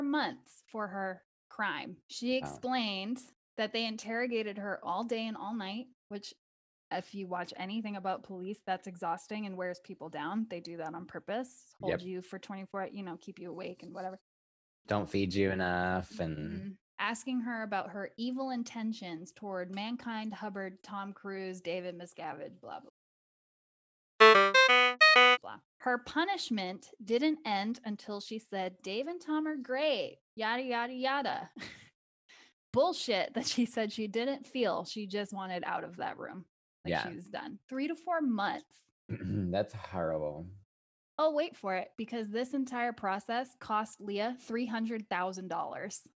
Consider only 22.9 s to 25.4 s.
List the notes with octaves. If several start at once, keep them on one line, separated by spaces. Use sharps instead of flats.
A3
G3
C5
B3
D#5
B3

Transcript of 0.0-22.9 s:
months for her crime. She explained that they interrogated her all day and all night, which, if you watch anything about police, that's exhausting and wears people down. They do that on purpose, hold Yep. you for 24, you know, keep you awake and whatever. Don't feed you enough. And Mhm. asking her about her evil intentions toward mankind, Hubbard, Tom Cruise, David Miscavige, blah, blah,